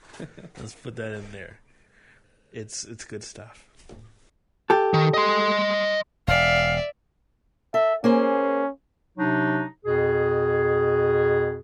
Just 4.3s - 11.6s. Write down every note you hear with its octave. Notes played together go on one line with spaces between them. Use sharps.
G4 A4
D#3
D#5 C6
E1 D5 E5 F5
A4 E5
A#3 C#4 G#4 C5
C3 F#3 D4 D#4
F2 B2 G#4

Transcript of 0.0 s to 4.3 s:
Let's put that in there. It's it's good stuff.